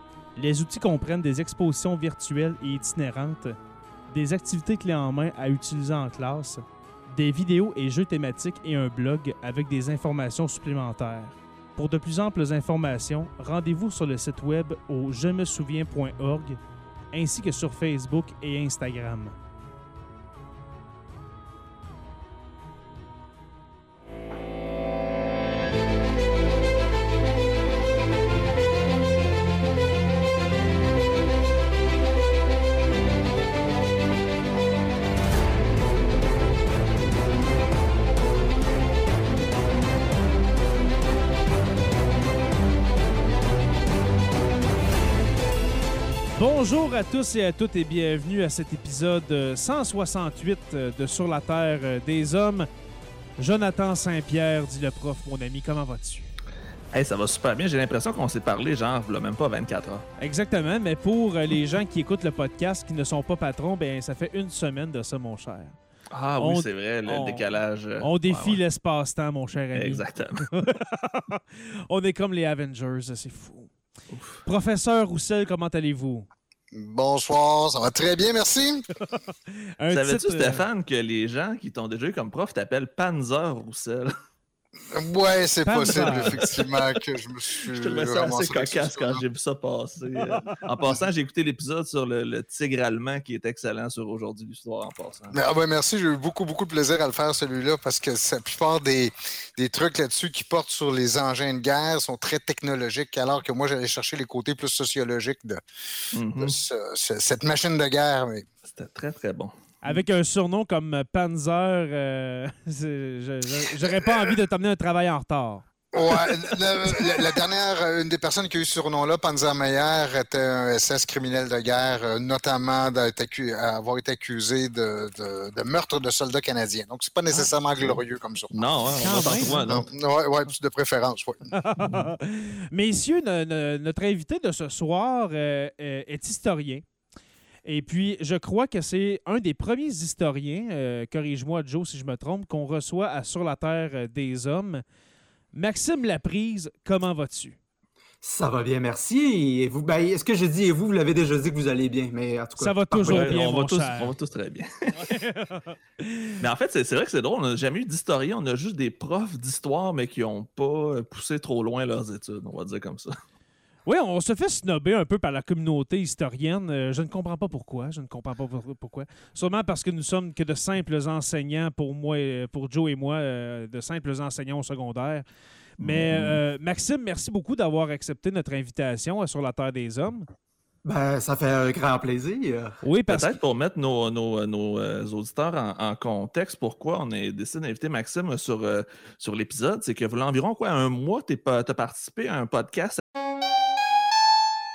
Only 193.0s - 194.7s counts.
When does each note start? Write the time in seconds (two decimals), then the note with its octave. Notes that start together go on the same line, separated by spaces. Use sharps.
193.15 C#4
193.42 G5
193.77 G#5
194.11 A5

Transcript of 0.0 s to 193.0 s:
Les outils comprennent des expositions virtuelles et itinérantes, des activités clés en main à utiliser en classe, des vidéos et jeux thématiques et un blog avec des informations supplémentaires. Pour de plus amples informations, rendez-vous sur le site web au je me souviens.org ainsi que sur Facebook et Instagram. À tous et à toutes et bienvenue à cet épisode 168 de Sur la Terre des Hommes. Jonathan Saint-Pierre, dit le prof, mon ami, comment vas-tu? Hey, ça va super bien. J'ai l'impression qu'on s'est parlé, genre, là, même pas 24 heures. Exactement, mais pour les gens qui écoutent le podcast qui ne sont pas patrons, ben ça fait une semaine de ça, mon cher. Ah oui, c'est vrai, le on- décalage. euh, On défie ouais, ouais. l'espace-temps, mon cher ami. Exactement. On est comme les Avengers, c'est fou. Professeur Roussel, comment allez-vous? Bonsoir, ça va très bien, merci. Savais-tu, titre, euh, Stéphane, que les gens qui t'ont déjà eu comme prof t'appellent Panzer Roussel? Ouais, c'est possible, effectivement, que je me suis. Je trouvais ça ramassé assez avec cocasse quand j'ai vu ça passer. euh. en passant, j'ai écouté l'épisode sur le, le tigre allemand qui est excellent sur aujourd'hui l'histoire en passant. Mais, ah ouais, merci, j'ai eu beaucoup, beaucoup de plaisir à le faire, celui-là, parce que la plupart des, des trucs là-dessus qui portent sur les engins de guerre sont très technologiques, alors que moi, j'allais chercher les côtés plus sociologiques de, Mhm. de ce- ce- cette machine de guerre. Mais C'était très, très bon. Avec un surnom comme Panzer, euh, j'aurais pas envie de t'amener un travail en retard. Ouais, le- la, la dernière, euh, une des personnes qui a eu ce surnom-là, Panzer Meyer, était un SS criminel de guerre, euh, notamment d'être accu- avoir été accusé de, de- de meurtre de soldats canadiens. Donc, c'est pas nécessairement glorieux comme surnom. Non, hein, on Quand va trouver Non, ouais, de préférence, ouais. Messieurs, no- no- notre invité de ce soir euh, est historien. Et puis, je crois que c'est un des premiers historiens, euh, corrige-moi Joe si je me trompe, qu'on reçoit à Sur la Terre euh, des Hommes. Maxime Laprise, comment vas-tu? Ça va bien, merci. Et vous, ben, est-ce que j'ai dit et vous, vous l'avez déjà dit que vous allez bien, mais en tout cas. Ça va toujours Ouais, bien, on, mon va tous, cher. on va tous très bien. mais en fait, c'est c'est vrai que c'est drôle. On n'a jamais eu d'historien. On a juste des profs d'histoire, mais qui n'ont pas poussé trop loin leurs études. On va dire comme ça. Oui, on se fait snobber un peu par la communauté historienne. Euh, je ne comprends pas pourquoi. Je ne comprends pas pour- pourquoi. Sûrement parce que nous sommes que de simples enseignants pour moi, et- pour Joe et moi, euh, de simples enseignants au secondaire. Mais euh, Maxime, merci beaucoup d'avoir accepté notre invitation à Sur la Terre des Hommes. Ben, ça fait un grand plaisir. Oui, parce que Peut-être pour mettre nos, nos, nos, euh, auditeurs en, en contexte, pourquoi on a décidé d'inviter Maxime sur, euh, sur l'épisode, c'est que voilà environ quoi, un mois, tu as participé à un podcast